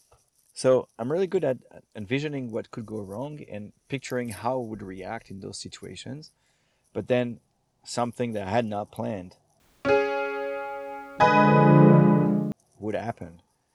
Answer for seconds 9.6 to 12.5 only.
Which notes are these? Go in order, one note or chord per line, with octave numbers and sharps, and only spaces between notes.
C#4 G#4
D3 F3 G#3 B4 D#5 G#5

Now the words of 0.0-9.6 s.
so I'm really good at envisioning what could go wrong and picturing how I would react in those situations. But then something that I had not planned